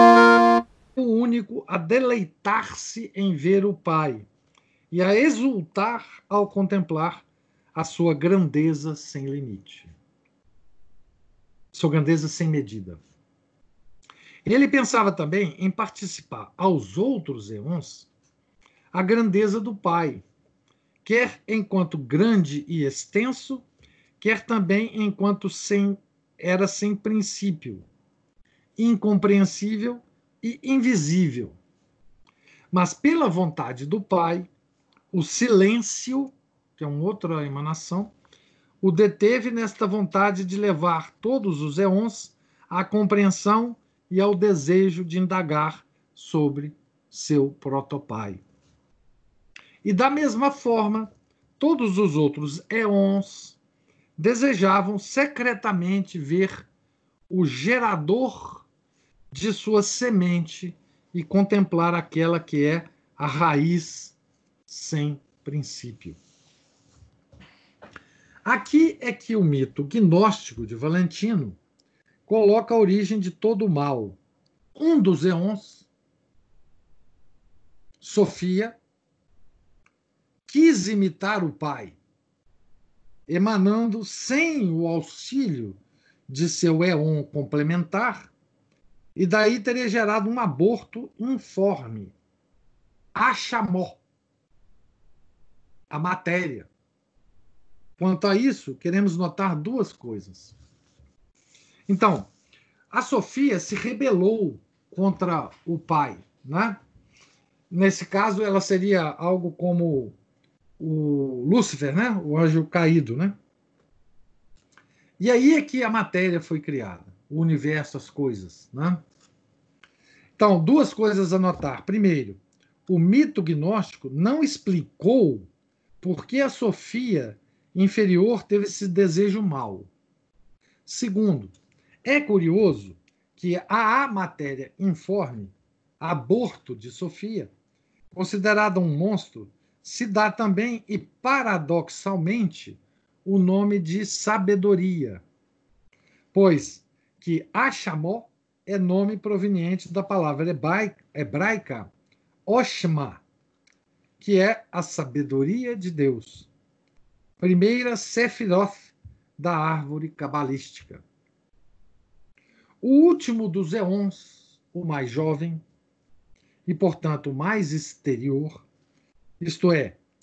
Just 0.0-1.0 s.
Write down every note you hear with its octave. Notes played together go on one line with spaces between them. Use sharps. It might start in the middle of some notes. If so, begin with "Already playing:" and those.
Already playing: A#3 F4
A#4